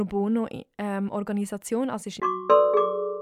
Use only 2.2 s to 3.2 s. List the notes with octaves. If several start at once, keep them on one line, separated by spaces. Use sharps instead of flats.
F#4 C#6 D6
A4 B4 D5 C6 E6
G#4 D6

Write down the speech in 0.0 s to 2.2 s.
Bono-Organisation, ähm, also ist